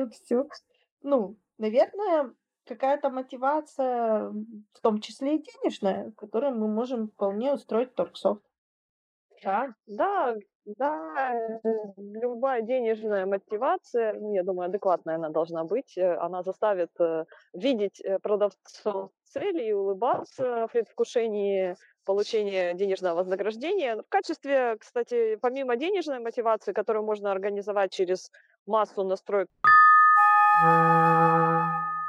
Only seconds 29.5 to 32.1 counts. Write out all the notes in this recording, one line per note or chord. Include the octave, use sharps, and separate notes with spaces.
D#6 A6
G#5
E3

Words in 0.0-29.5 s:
вот все. Ну, наверное, какая-то мотивация, в том числе и денежная, которую мы можем вполне устроить торгсофт. Да, да, да, э, любая денежная мотивация, ну, я думаю, адекватная она должна быть, э, она заставит э, видеть продавцов цели и улыбаться в предвкушении получения денежного вознаграждения. В качестве, кстати, помимо денежной мотивации, которую можно организовать через массу настроек,